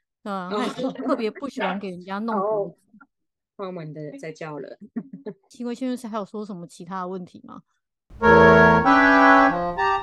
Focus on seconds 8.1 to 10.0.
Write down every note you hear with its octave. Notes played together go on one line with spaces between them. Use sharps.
E2 A3 A#4 C#5
C#4 D4 B4 C#5 E5 G5
F3
G4 A5 A#5